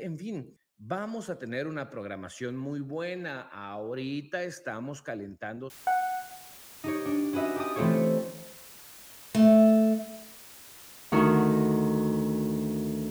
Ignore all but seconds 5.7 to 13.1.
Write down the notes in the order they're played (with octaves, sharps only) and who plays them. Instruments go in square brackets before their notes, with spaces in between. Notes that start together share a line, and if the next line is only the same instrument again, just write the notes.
[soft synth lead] F#5
[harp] D#4 G4 C#5
D4
C#4 F#4 B4 D#5 E5
G4 A5 D#6
E3 A3 C4 F4 A4 C#5
[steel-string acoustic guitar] A3
[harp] D2 D#3 D4 D#4 F#4 A#4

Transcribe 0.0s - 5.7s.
en fin. Vamos a tener una programación muy buena. Ahorita estamos calentando